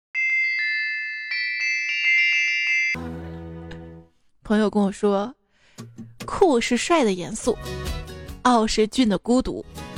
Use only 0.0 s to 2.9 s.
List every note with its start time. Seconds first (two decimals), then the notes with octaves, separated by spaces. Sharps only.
0.15 C7 E7
0.30 C7
0.44 B6
0.59 A6
1.31 B6 D7
1.60 C7 E7
1.89 D7 F7
2.04 C7 E7
2.18 D7 F7
2.33 C7 E7
2.48 D7 F7
2.67 C7 E7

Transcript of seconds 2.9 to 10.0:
朋友跟我说，酷是帅的严肃，傲是俊的孤独，